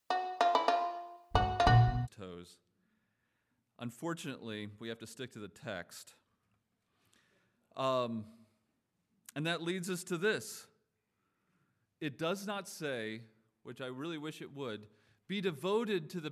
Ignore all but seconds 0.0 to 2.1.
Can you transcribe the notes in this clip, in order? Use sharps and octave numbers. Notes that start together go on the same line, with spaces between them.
F#4
F4
E4
F4
G#2 F#4
F4
A#2 F#4
B2